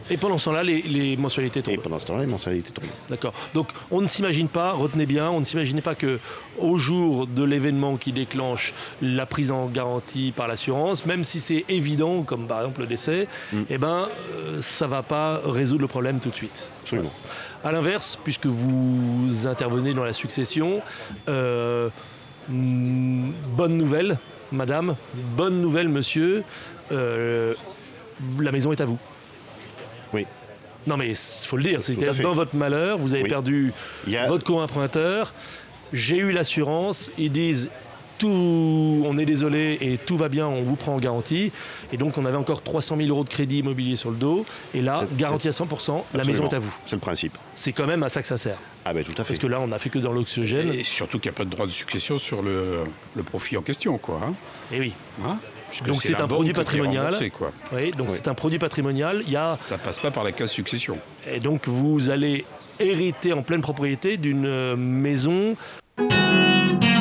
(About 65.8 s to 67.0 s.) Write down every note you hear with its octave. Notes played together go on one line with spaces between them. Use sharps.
B3 G#4
D2 E3 G3 F#4
F#3
A#3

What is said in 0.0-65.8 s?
Et pendant ce temps-là, les, les mensualités Et tombent. pendant ce temps-là, les mensualités tombent. D'accord. Donc on ne s'imagine pas, retenez bien, on ne s'imaginait pas que au jour de l'événement qui déclenche la prise en garantie par l'assurance, même si c'est évident, comme par exemple le décès, Mm. eh ben euh, ça va pas résoudre le problème tout de suite. Absolument. À l'inverse, puisque vous intervenez dans la succession, euh, bonne nouvelle, madame, bonne nouvelle, monsieur, euh, la maison est à vous. Oui. Non mais il faut le dire, c'est dans votre malheur, vous avez Oui. perdu a- votre co-emprunteur, j'ai eu l'assurance, ils disent tout, on est désolé et tout va bien, on vous prend en garantie. Et donc on avait encore 300 000 euros de crédit immobilier sur le dos. Et là, garantie à 100%, la maison est à vous. C'est le principe. C'est quand même à ça que ça sert. Ah ben tout à fait. Parce que là, on n'a fait que dans l'oxygène. Et surtout qu'il n'y a pas de droit de succession sur le, le profit en question, quoi. hein. Et oui. Hein? Donc c'est un produit patrimonial. quoi. Oui, donc Oui. c'est un produit patrimonial. Il y a, Ça passe pas par la case succession. et donc vous allez hériter en pleine propriété d'une euh, maison